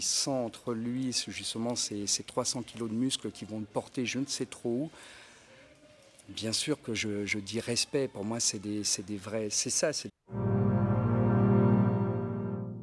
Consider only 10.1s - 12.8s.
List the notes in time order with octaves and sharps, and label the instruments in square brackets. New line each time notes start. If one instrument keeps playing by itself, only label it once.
[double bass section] A#1 G#2 C3 F3 G3 A#3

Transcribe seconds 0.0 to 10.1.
sent entre lui justement ces, ces 300 kilos de muscles qui vont le porter je ne sais trop où. Bien sûr que je, dis respect, pour moi c'est des, des vrais, c'est ça, c'est